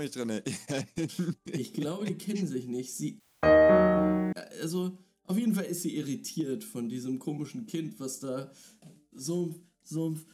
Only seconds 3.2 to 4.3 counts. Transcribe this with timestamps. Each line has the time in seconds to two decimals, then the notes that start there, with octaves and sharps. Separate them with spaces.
3.43 D#2 D#5
3.69 F#3
3.96 D#3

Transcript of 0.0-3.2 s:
nicht dran erinnern. Ich glaube, die kennen sich nicht. Sie,